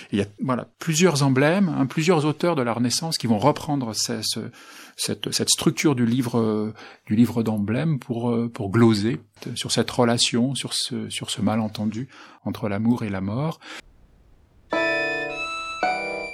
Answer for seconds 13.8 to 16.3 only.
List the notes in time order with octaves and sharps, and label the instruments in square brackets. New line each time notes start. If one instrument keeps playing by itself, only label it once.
[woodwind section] A#2 D3 [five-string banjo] E4 [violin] A6 D#7
[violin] E6
[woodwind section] D#3 E3 G3 [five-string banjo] F#5 [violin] D7